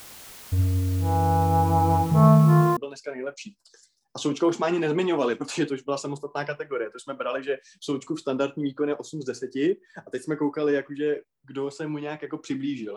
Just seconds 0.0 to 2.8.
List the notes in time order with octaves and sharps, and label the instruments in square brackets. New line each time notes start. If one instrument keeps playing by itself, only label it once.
[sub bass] F#2
[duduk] E3
[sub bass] D#3 [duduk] A3
[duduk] F4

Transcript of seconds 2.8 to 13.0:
byl dneska nejlepší. A Součka už jsme ani nezmiňovali, protože to už byla samostatná kategorie. To jsme brali, že Součku v standardní výkon je 8 z 10 a teď jsme koukali, jakože, kdo se mu nějak jako přiblížil.